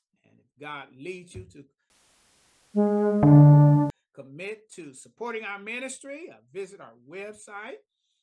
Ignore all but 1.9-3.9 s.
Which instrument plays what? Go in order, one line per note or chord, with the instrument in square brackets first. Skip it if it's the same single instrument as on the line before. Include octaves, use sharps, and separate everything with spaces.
[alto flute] G#3
[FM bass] D3 [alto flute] D4